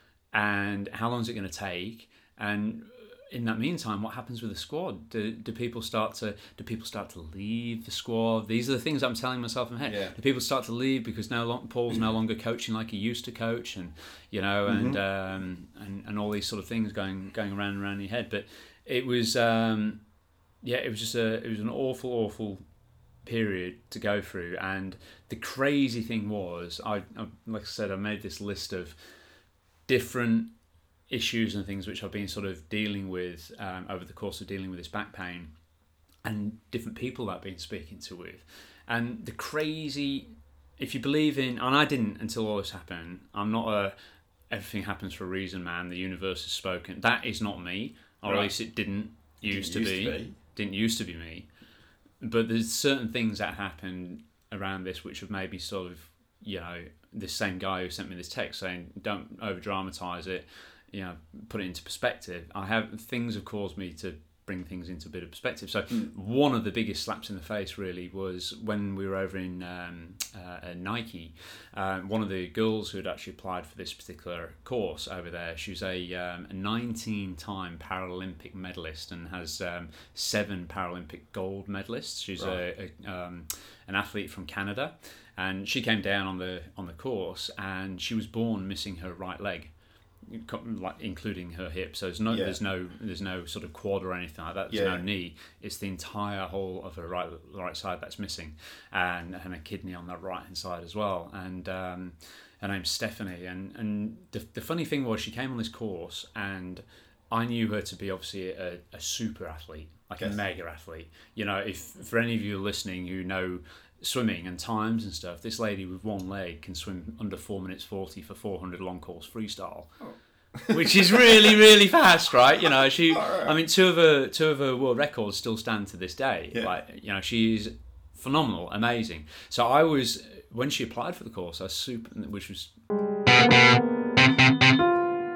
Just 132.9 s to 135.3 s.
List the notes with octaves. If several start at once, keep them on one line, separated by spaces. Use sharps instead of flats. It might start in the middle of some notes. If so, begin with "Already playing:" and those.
Already playing: G3 G#3
B2 B3
A#3
B2 B3
C3
C3
C3
F4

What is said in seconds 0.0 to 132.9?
and how long is it going to take? And in that meantime, what happens with the squad? Do, do people start to do people start to leave the squad? These are the things I'm telling myself in my head. Yeah. Do people start to leave because no long, Paul's no longer coaching like he used to coach, and you know, and um, and and all these sort of things going going around and around in your head. But it was um, yeah, it was just a it was an awful awful period to go through. And the crazy thing was I, I like I said I made this list of different issues and things which I've been sort of dealing with um, over the course of dealing with this back pain and different people that I've been speaking to with. And the crazy if you believe in and I didn't until all this happened I'm not a everything happens for a reason man. The universe has spoken. That is not me. Or at least it didn't used, to, used be. to be. didn't used to be me but there's certain things that happened around this which have made me sort of you know this same guy who sent me this text saying don't over dramatize it you know put it into perspective. I have things have caused me to bring things into a bit of perspective. So one of the biggest slaps in the face really was when we were over in um, uh, nike um, one of the girls who had actually applied for this particular course over there she was a, um, a 19 time paralympic medalist and has um, seven paralympic gold medalists. She's a, a um, an athlete from canada. And she came down on the on the course and she was born missing her right leg like including her hip. So there's no Yeah. there's no there's no sort of quad or anything like that. There's Yeah. no knee. It's the entire whole of her right right side that's missing, and and a kidney on that right hand side as well. And um, her name's Stephanie. And and the the funny thing was she came on this course and. I knew her to be obviously a, a super athlete, like Yes. a mega athlete. You know, if for any of you listening who know swimming and times and stuff, this lady with one leg can swim under four minutes forty for four hundred long course freestyle, oh. which is really really fast, right? You know, she. I mean, two of her two of her world records still stand to this day. Yeah. Like you know, she's phenomenal, amazing. So I was when she applied for the course, I was super, which was